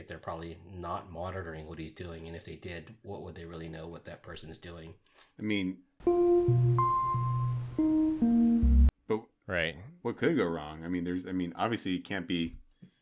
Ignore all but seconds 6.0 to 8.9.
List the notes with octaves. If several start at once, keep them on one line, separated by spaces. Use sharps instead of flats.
F4
B2
C6
B2
D#4
A#3
C2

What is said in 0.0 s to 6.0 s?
it they're probably not monitoring what he's doing. And if they did, what would they really know what that person's doing? I mean,